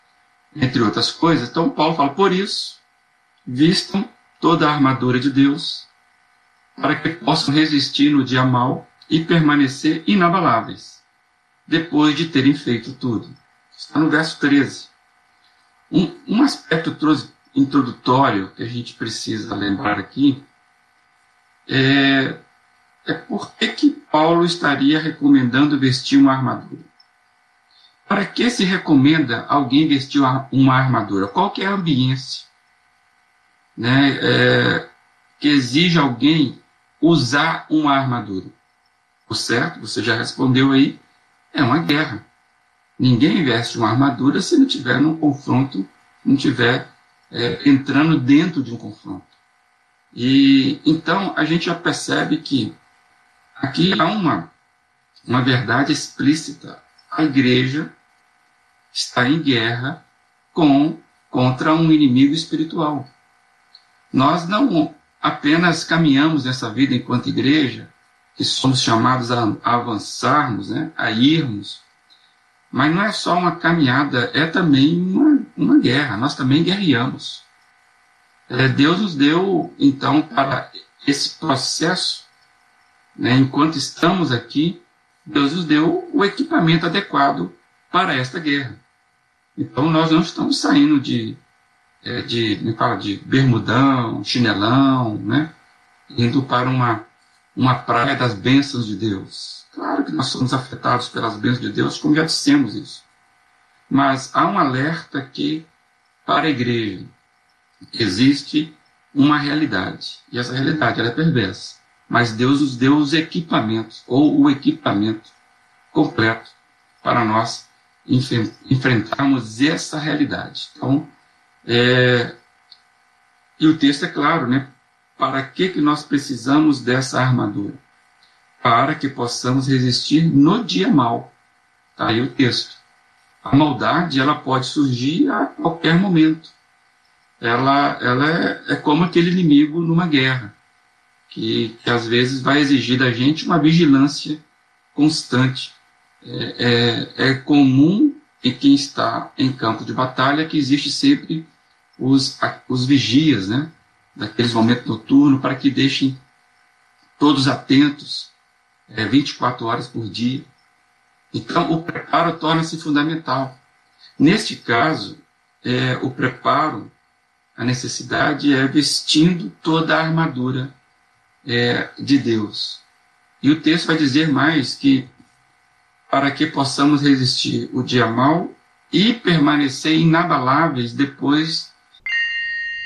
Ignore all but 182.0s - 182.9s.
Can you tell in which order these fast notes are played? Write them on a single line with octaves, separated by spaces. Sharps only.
C7 F7 A#6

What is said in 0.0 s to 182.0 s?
entre outras coisas. Então, Paulo fala: por isso, vistam toda a armadura de Deus para que possam resistir no dia mau e permanecer inabaláveis, depois de terem feito tudo. Está no verso 13. Um, um aspecto introdutório que a gente precisa lembrar aqui é, é por que, Paulo estaria recomendando vestir uma armadura. Para que se recomenda alguém vestir uma armadura? Qual que é a ambiência né, é, que exige alguém usar uma armadura? O certo, você já respondeu aí, é uma guerra. Ninguém veste uma armadura se não tiver num confronto, não tiver é, entrando dentro de um confronto. E então a gente já percebe que aqui há uma, uma verdade explícita. A igreja está em guerra com contra um inimigo espiritual. Nós não apenas caminhamos nessa vida enquanto igreja, que somos chamados a, avançarmos, né, a irmos, mas não é só uma caminhada, é também uma, uma guerra. Nós também guerreamos. É, Deus nos deu, então, para esse processo, né, enquanto estamos aqui, Deus nos deu o equipamento adequado para esta guerra. Então, nós não estamos saindo de, é, de, me fala, de bermudão, chinelão, né, indo para uma, uma praia das bênçãos de Deus. Claro que nós somos afetados pelas bênçãos de Deus, como já dissemos isso. Mas há um alerta que, para a igreja, existe uma realidade. E essa realidade ela é perversa. Mas Deus nos deu os equipamentos, ou o equipamento completo, para nós enfrentarmos essa realidade. Então, é, e o texto é claro, né? Para que, que nós precisamos dessa armadura? Para que possamos resistir no dia mal. Está aí o texto. A maldade ela pode surgir a qualquer momento ela, ela é, é como aquele inimigo numa guerra, que, que às vezes vai exigir da gente uma vigilância constante. É, é, é comum em quem está em campo de batalha que existe sempre os, os vigias, né, daqueles momentos noturnos, para que deixem todos atentos, é, 24 horas por dia. Então, o preparo torna-se fundamental. Neste caso, é, o preparo a necessidade é vestindo toda a armadura é, de Deus. E o texto vai dizer mais que para que possamos resistir o dia mal e permanecer inabaláveis depois